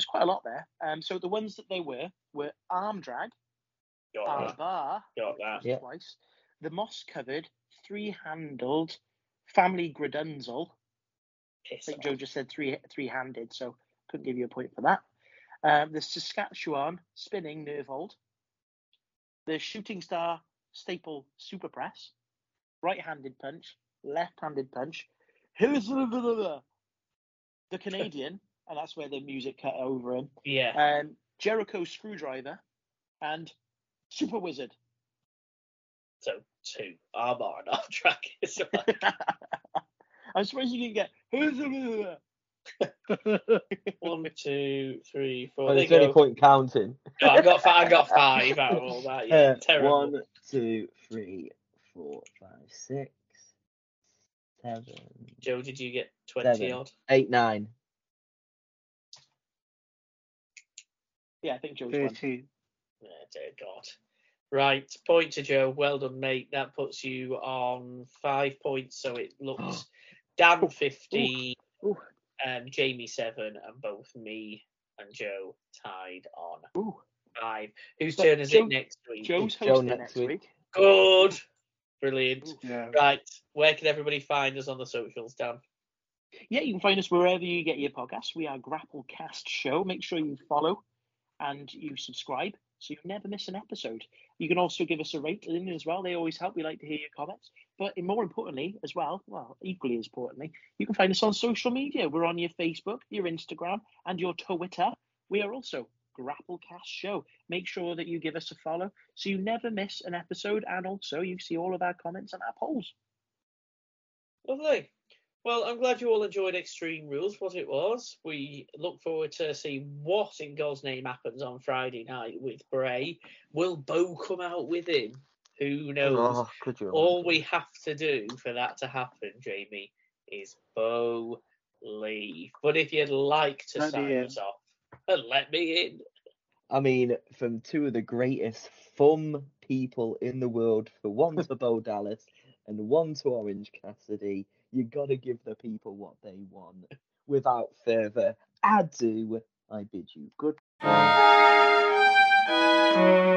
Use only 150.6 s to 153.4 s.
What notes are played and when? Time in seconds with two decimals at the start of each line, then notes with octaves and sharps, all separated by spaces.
150.84 G#2 D3 F3 D#4 F5
151.17 G#4 G#5
151.91 G5
152.48 E4 B4 D#5 G#5
152.95 F#3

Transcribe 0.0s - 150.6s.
was quite a lot there. Um, so the ones that they were were arm drag, Got arm that. bar, Got that. Yeah. twice, the moss covered, three handled, family gradunzel. I Piss think off. Joe just said three three handed, so couldn't give you a point for that. Um, the Saskatchewan spinning nerve hold, the shooting star staple super press, right handed punch, left handed punch, the Canadian, and that's where the music cut over him, Yeah. um, Jericho screwdriver, and super wizard. So two. I'm on off track. I'm surprised you didn't get. One, two, three, four. Oh, there there's you any go. point counting. No, I got five. I got five out of all that. Yeah, Uh, terrible. one, two, three, four, five, six, seven, Joe, did you get twenty Seven. odd? eight, nine. yeah, I think Joe's won. 13. Yeah, dear God. Right, point to Joe. Well done, mate. That puts you on five points. So it looks Dan fifty, Ooh. um, Jamie seven, and both me and Joe tied on Ooh. five. Whose But turn is Joe- it next week? Joe's Joe hosting next next week. week. Good. Brilliant. Yeah. Right, where can everybody find us on the socials, Dan? Yeah, you can find us wherever you get your podcasts. We are Grapplecast Show. Make sure you follow and you subscribe so you never miss an episode. You can also give us a rating as well. They always help. We like to hear your comments. But more importantly, as well, well, equally as importantly, you can find us on social media. We're on your Facebook, your Instagram, and your Twitter. We are also Grapplecast Show. Make sure that you give us a follow so you never miss an episode and also you see all of our comments and our polls. Lovely. Well, I'm glad you all enjoyed Extreme Rules, what it was. We look forward to see what in God's name happens on Friday night with Bray. Will Bo come out with him? Who knows? Oh, could you? all we have to do for that to happen, Jamie, is Bo leave. But if you'd like to Let sign us off, let me in. I mean, from two of the greatest fun people in the world, for one to Bo Dallas and one to Orange Cassidy, you gotta give the people what they want. Without further ado, I bid you good